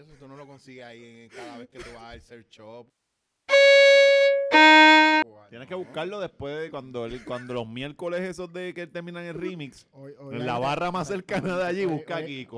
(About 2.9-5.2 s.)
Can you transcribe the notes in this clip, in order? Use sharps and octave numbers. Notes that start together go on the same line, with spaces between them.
C#5
D#4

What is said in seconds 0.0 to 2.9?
Eso tú no lo consigues ahí en- cada vez que tú vas al search shop.